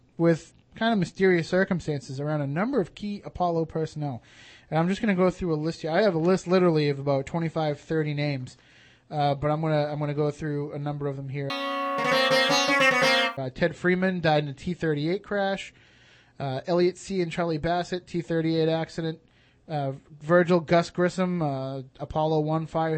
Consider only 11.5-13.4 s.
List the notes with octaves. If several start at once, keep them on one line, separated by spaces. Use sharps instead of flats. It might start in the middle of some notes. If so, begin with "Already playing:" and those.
Already playing: B3 C#4
A#3
B3
A#3 C4
A#3 C4
B3 C#4
C#4
C4
B3
A#3 C4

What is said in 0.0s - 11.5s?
with kind of mysterious circumstances around a number of key Apollo personnel, and I'm just going to go through a list here. I have a list literally of about 25, 30 names. Uh, but I'm gonna I'm gonna go through a number of them here.